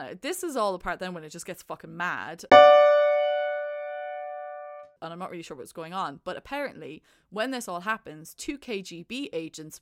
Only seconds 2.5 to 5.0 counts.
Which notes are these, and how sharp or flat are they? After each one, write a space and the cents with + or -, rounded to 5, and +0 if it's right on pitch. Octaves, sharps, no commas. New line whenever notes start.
D5 +0 F#5 -10